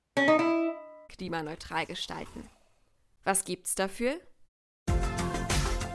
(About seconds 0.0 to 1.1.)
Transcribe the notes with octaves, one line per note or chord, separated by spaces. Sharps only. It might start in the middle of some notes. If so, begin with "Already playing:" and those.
C#4
D#4
E4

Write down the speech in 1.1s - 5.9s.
klimaneutral gestalten. Was gibt's dafür?